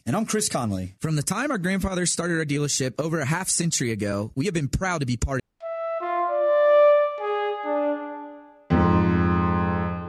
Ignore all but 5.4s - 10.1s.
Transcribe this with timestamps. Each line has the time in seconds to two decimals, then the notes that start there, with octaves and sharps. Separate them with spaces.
5.63 E5
6.01 F4
6.30 D5
7.20 G#4
7.65 D4
8.70 F2 G#2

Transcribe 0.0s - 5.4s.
And I'm Chris Conley. From the time our grandfathers started our dealership over a half century ago, we have been proud to be part